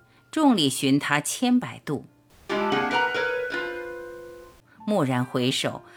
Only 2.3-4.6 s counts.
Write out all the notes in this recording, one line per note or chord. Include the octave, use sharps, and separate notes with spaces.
G#3 D4 E4 F4 G4
A#3 C4 D4 F#4 G#4 F#5
A#4 B4 F#5 A5 A#5
A#4 B4 C#5
F4 B4 C5